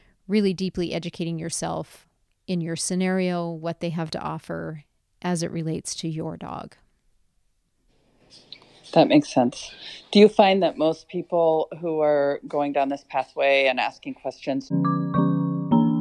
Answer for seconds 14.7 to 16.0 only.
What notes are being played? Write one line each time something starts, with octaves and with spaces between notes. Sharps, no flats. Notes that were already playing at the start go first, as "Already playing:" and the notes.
Already playing: D3 F3 C#4
D6
D3 F3 C#4 C#6
E3 A#3 D4 A#5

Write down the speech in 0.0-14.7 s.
really deeply educating yourself in your scenario, what they have to offer as it relates to your dog. That makes sense. Do you find that most people who are going down this pathway and asking questions,